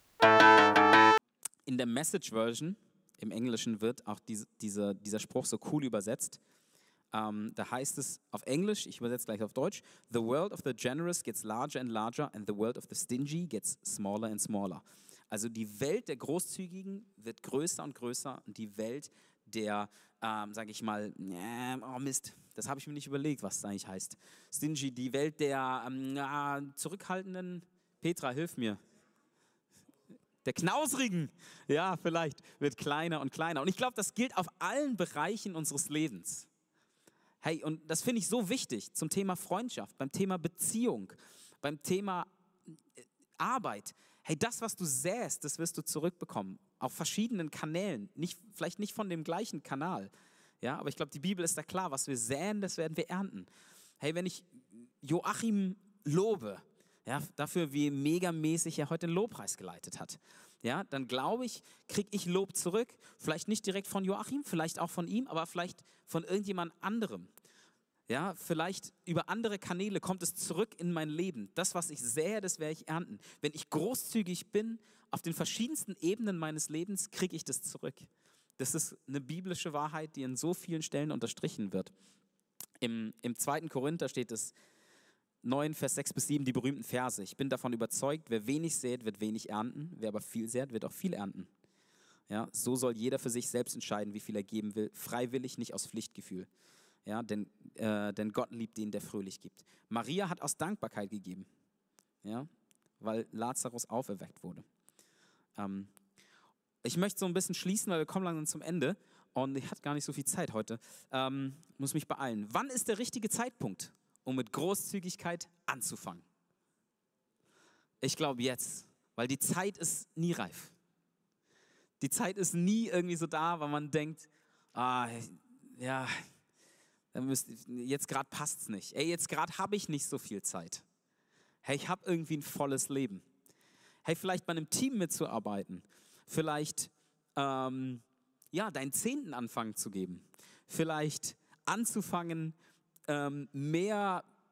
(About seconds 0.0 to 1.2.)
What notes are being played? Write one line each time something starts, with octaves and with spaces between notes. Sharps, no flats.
A2 A4
A2
G#2
G#2 A4
A2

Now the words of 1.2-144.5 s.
in der Message Version im Englischen wird auch diese, diese, dieser Spruch so cool übersetzt. Ähm, da heißt es auf Englisch, ich übersetze gleich auf Deutsch: The world of the generous gets larger and larger, and the world of the stingy gets smaller and smaller. Also die Welt der Großzügigen wird größer und größer und die Welt der, ähm, sage ich mal, äh, oh Mist, das habe ich mir nicht überlegt, was das eigentlich heißt. Stingy, die Welt der ähm, äh, zurückhaltenden, Petra, hilf mir. Der Knausrigen, ja, vielleicht, wird kleiner und kleiner. Und ich glaube, das gilt auf allen Bereichen unseres Lebens. Hey, und das finde ich so wichtig zum Thema Freundschaft, beim Thema Beziehung, beim Thema äh, Arbeit. Hey, das, was du säst, das wirst du zurückbekommen. Auf verschiedenen Kanälen. Nicht, vielleicht nicht von dem gleichen Kanal. Ja, aber ich glaube, die Bibel ist da klar. Was wir säen, das werden wir ernten. Hey, wenn ich Joachim lobe, ja, dafür, wie megamäßig er heute den Lobpreis geleitet hat. Ja, dann glaube ich, kriege ich Lob zurück. Vielleicht nicht direkt von Joachim, vielleicht auch von ihm, aber vielleicht von irgendjemand anderem. Ja, vielleicht über andere Kanäle kommt es zurück in mein Leben. Das, was ich sähe, das werde ich ernten. Wenn ich großzügig bin, auf den verschiedensten Ebenen meines Lebens, kriege ich das zurück. Das ist eine biblische Wahrheit, die in so vielen Stellen unterstrichen wird. Im, im 2. Korinther steht es, 9, Vers 6 bis 7, die berühmten Verse. Ich bin davon überzeugt, wer wenig sät, wird wenig ernten. Wer aber viel sät, wird auch viel ernten. Ja, so soll jeder für sich selbst entscheiden, wie viel er geben will. Freiwillig, nicht aus Pflichtgefühl. Ja, denn, äh, denn Gott liebt den, der fröhlich gibt. Maria hat aus Dankbarkeit gegeben, ja, weil Lazarus auferweckt wurde. Ähm, ich möchte so ein bisschen schließen, weil wir kommen langsam zum Ende und ich hatte gar nicht so viel Zeit heute. Ähm, muss mich beeilen. Wann ist der richtige Zeitpunkt, um mit Großzügigkeit anzufangen? Ich glaube jetzt, weil die Zeit ist nie reif. Die Zeit ist nie irgendwie so da, weil man denkt, ah, ja, jetzt gerade passt es nicht. Ey, jetzt gerade habe ich nicht so viel Zeit. Hey, ich habe irgendwie ein volles Leben. Hey, vielleicht bei einem Team mitzuarbeiten. Vielleicht, ähm, ja, deinen Zehnten anfangen zu geben. Vielleicht anzufangen, ähm, mehr